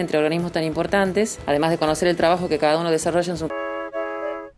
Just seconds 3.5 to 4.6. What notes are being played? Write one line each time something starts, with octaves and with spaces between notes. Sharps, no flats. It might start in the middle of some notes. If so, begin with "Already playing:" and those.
Already playing: E4 G#4 C#5
E4 G#4 C#5 E5
D5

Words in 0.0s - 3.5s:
entre organismos tan importantes, además de conocer el trabajo que cada uno desarrolla en su